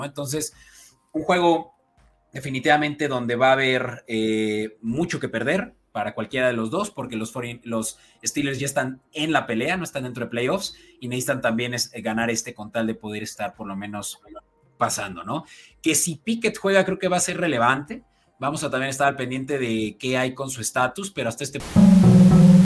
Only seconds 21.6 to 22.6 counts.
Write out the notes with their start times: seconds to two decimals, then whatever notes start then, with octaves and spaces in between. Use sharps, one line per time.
21.76 F#3 G#3
22.03 B2 E3 F#3
22.31 E3 F#3